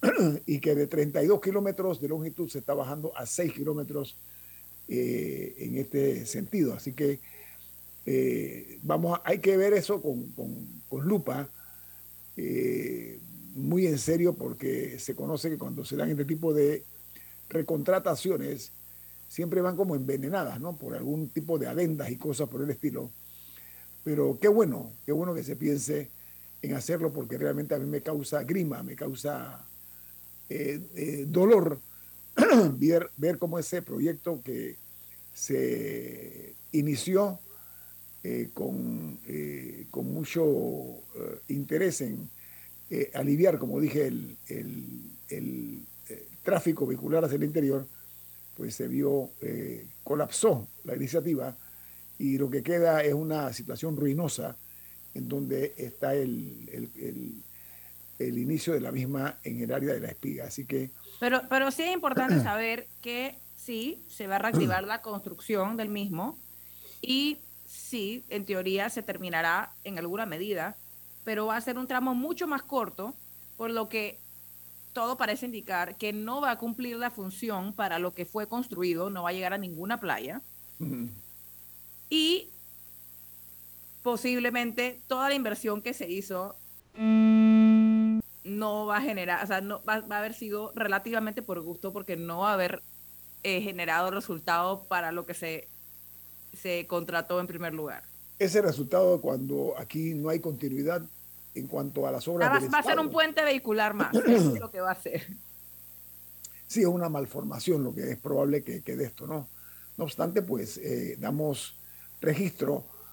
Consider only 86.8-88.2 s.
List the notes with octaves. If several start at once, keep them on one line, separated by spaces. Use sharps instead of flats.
A3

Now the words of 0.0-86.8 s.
y que de 32 kilómetros de longitud se está bajando a 6 kilómetros en este sentido. Así que eh, vamos, hay que ver eso con, lupa, eh, muy en serio, porque se conoce que cuando se dan este tipo de recontrataciones, siempre van como envenenadas, ¿no? Por algún tipo de adendas y cosas por el estilo. Pero qué bueno, qué bueno que se piense en hacerlo, porque realmente a mí me causa grima, me causa eh, dolor ver, ver cómo ese proyecto que se inició eh, con, eh, con, mucho eh, interés en aliviar, como dije, el, el, tráfico vehicular hacia el interior, pues se vio, colapsó la iniciativa y lo que queda es una situación ruinosa en donde está el, el, inicio de la misma en el área de la espiga. Así que... Pero, pero sí es importante saber que sí, se va a reactivar la construcción del mismo y sí, en teoría se terminará en alguna medida, pero va a ser un tramo mucho más corto, por lo que todo parece indicar que no va a cumplir la función para lo que fue construido, no va a llegar a ninguna playa. Y posiblemente toda la inversión que se hizo